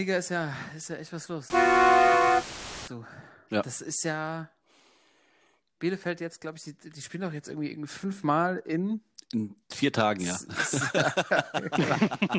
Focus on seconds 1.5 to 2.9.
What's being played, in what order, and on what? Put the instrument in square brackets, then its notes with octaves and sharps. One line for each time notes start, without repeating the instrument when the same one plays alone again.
[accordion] B3 F4 F#4